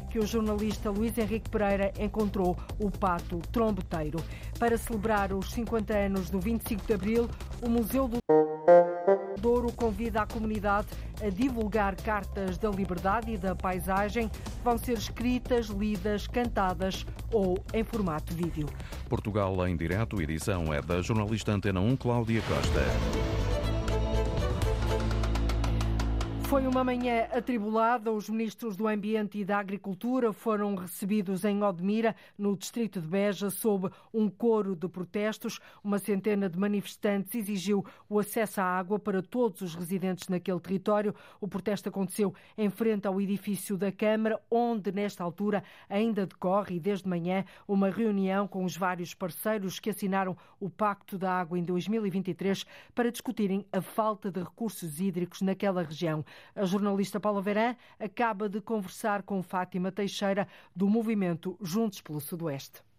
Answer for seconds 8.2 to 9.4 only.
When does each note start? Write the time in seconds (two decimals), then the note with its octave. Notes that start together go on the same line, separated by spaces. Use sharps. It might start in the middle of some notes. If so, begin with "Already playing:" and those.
8.29 D#3
8.68 F3
9.07 G3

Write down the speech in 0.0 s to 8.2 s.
que o jornalista Luís Henrique Pereira encontrou o pato trombeteiro. Para celebrar os 50 anos do 25 de Abril, o Museu do